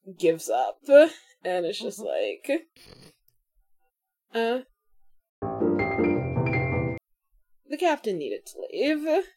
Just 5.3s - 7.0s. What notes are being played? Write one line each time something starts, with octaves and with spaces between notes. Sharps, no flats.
A1
G2 F3 A#3
A1 C7
C7
G2 F3 A#3
D7
F1
E2 C3
D7
F1 C7
E2 C3